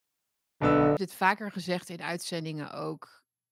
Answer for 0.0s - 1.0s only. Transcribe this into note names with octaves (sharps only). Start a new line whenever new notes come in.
B1 D3 B3 E6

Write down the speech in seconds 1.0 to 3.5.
dit vaker gezegd in uitzendingen ook,